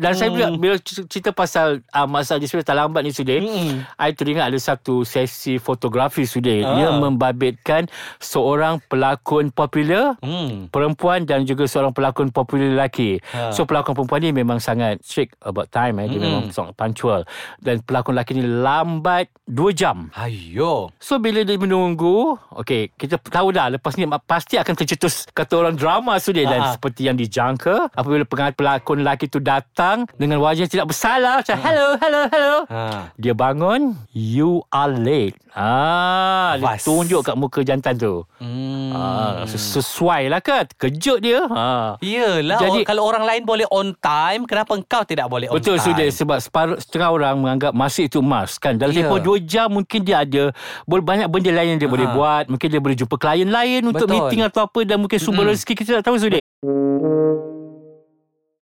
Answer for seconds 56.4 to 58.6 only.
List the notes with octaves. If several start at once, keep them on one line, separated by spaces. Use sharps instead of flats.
C#3
D#3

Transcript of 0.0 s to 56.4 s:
Dan saya bila, Hmm. bila cerita pasal uh, Masa disiplin terlambat ni Sudi Hmm. I teringat ada satu sesi fotografi Sudi Ah. Dia membabitkan Seorang pelakon popular Hmm. perempuan dan juga seorang pelakon popular lelaki. Ha. So pelakon perempuan ni memang sangat strict about time eh. Dia Mm-mm. memang sangat punctual. Dan pelakon lelaki ni lambat 2 jam. Ayo So bila dia menunggu Okay Kita tahu dah Lepas ni Pasti akan tercetus Kata orang drama sudah Dan Ha. seperti yang dijangka Apabila pengantin pelakon lelaki tu datang Dengan wajah tidak bersalah Macam hello hello hello ha. Dia bangun You are late Ah, Dia Was. tunjuk kat muka jantan tu Hmm. Ah, ses- sesuai lah kan Kejut dia ha. Yelah Jadi- Jadi, Kalau orang lain boleh on time Kenapa engkau tidak boleh on Betul time sudah sebab separuh setengah orang menganggap masa itu emas kan. Dalam Ya. tempoh 2 jam mungkin dia ada boleh banyak benda lain yang dia Ha. boleh buat. Mungkin dia boleh jumpa klien lain untuk Betul. meeting atau apa dan mungkin sumber Mm-mm. rezeki kita tak tahu sudah.